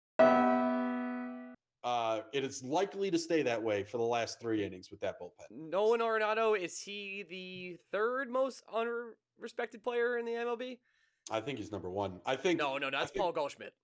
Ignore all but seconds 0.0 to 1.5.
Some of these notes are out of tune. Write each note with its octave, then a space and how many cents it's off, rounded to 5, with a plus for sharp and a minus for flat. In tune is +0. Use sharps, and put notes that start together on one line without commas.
B3 +0 G4 -10 E5 -25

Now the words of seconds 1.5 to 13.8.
Uh, it is likely to stay that way for the last three innings with that bullpen. Nolan Arenado is he the third most unrespected player in the MLB? I think he's number one. I think No, no, that's think- Paul Goldschmidt.